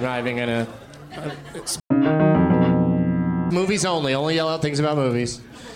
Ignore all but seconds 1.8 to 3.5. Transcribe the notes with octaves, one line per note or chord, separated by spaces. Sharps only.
C#3 D#4
D#3
D#3 F#3
F2
F2 B2